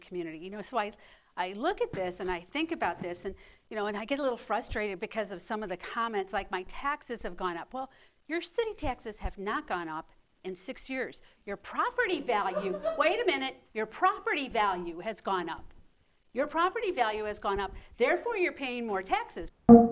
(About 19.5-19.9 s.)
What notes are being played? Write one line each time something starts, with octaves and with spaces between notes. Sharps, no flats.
A#3